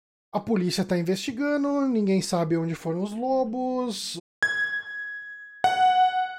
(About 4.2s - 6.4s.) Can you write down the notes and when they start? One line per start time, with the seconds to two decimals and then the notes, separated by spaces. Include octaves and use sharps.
4.43 G#6
5.64 F#5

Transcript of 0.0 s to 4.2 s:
A polícia tá investigando, ninguém sabe onde foram os lobos.